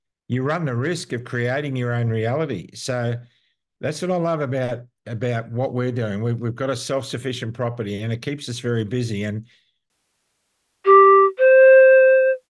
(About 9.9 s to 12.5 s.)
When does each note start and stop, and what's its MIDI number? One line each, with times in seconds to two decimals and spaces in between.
10.85 11.26 67
11.38 12.31 72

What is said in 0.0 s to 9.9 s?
you run the risk of creating your own reality. So that's what I love about about what we're doing. We've we've got a self sufficient property, and it keeps us very busy. And